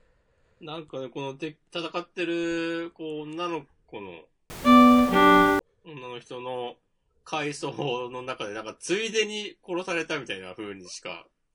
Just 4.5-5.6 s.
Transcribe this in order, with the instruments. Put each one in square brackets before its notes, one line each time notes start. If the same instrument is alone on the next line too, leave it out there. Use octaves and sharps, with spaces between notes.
[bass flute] B3 [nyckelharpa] D5
[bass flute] F#3 [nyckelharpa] D4 G4